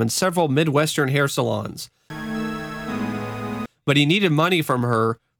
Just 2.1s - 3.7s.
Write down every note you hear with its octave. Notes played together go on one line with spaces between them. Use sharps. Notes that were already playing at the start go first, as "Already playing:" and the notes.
Already playing: D#3 A3 G#6
E6
A2 G#3 B3 D#6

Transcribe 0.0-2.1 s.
in several Midwestern hair salons,